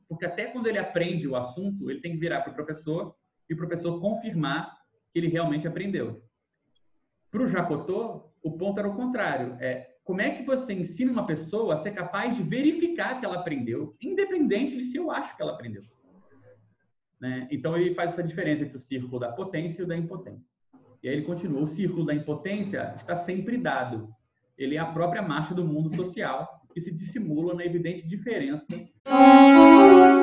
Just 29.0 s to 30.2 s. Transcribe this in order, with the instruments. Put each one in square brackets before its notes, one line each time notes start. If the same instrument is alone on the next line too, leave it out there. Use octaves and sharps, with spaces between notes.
[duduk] C4 [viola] C#4
[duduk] E4
E4
G4
F#4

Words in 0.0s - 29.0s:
porque até quando ele aprende o assunto, ele tem que virar para o professor e o professor confirmar que ele realmente aprendeu. Para o Jacotô, o ponto era o contrário. É como é que você ensina uma pessoa a ser capaz de verificar que ela aprendeu, independente de se eu acho que ela aprendeu? Né? Então, ele faz essa diferença entre o círculo da potência e o da impotência. E aí ele continua: o círculo da impotência está sempre dado. Ele é a própria marcha do mundo social que se dissimula na evidente diferença